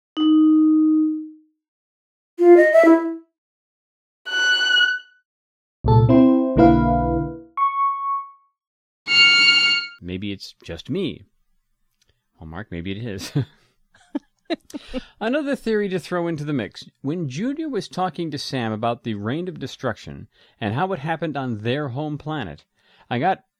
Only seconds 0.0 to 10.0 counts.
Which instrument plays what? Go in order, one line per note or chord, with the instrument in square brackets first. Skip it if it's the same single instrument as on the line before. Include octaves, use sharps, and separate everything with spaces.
[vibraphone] D#4
[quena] F4
D#5
E5
E4
[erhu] F#6
[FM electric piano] C2 A#2 A4
C4 E4 C5
B1 D3 A#3 E4 B4 F5
C#6
[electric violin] F6 C#7